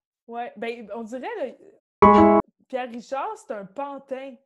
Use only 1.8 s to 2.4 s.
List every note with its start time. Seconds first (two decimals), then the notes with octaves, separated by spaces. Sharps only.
2.02 G#3 B5 C#6
2.18 E4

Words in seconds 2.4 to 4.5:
Pierre Richard, c'est un pantin.